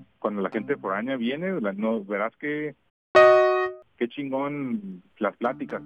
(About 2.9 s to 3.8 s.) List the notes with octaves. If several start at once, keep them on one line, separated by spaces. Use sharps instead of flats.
F#4 D#5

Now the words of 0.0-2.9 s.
cuando la gente foránea viene, no, verás que